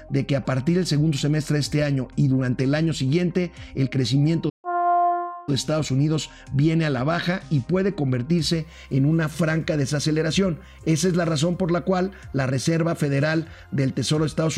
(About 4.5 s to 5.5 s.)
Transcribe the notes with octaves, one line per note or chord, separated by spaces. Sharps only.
F4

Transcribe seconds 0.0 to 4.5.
de que a partir del segundo semestre de este año y durante el año siguiente, el crecimiento